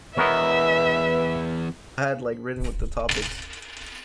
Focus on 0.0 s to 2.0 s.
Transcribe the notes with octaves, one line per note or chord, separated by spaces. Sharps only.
E2 B3 A#4 B4 C#5 D#5 E5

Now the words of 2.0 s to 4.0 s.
had like written with the topics